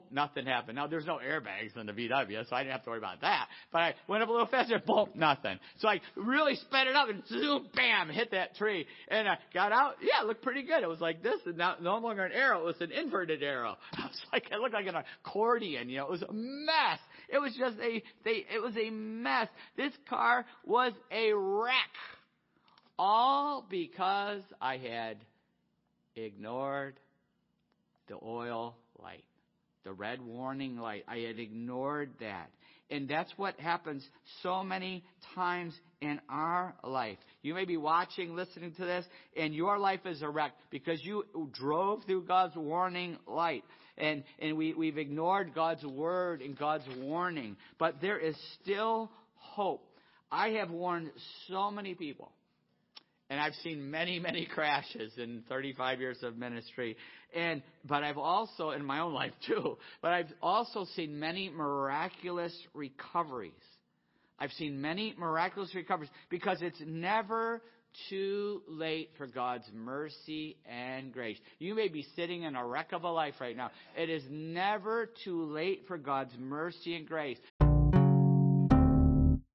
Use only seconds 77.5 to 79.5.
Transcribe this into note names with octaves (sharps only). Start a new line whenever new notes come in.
A#1 D3
C#3 F#3
D#1 D2 C4